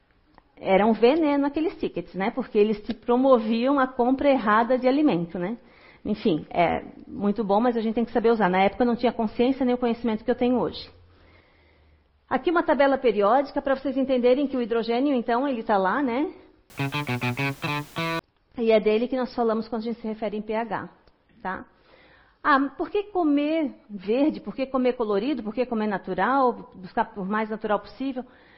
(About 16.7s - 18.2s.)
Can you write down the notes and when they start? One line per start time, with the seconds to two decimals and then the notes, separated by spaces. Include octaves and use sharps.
16.79 C#3
16.94 D3
17.09 B2
17.23 B2
17.39 C#3
17.64 E3
17.68 D3
17.98 E3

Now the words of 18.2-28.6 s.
E é dele que nós falamos quando a gente se refere em pH, tá? Ah, por que comer verde? Por que comer colorido? Por que comer natural? Buscar o mais natural possível?